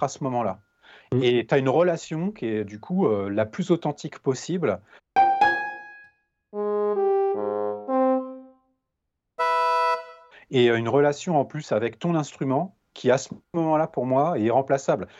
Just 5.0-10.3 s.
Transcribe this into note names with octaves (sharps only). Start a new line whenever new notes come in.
G5
G#5
G#3
G4
G#2
C4
B4 E5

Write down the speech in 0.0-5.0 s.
à ce moment-là. Mm. Et tu as une relation qui est du coup euh, la plus authentique possible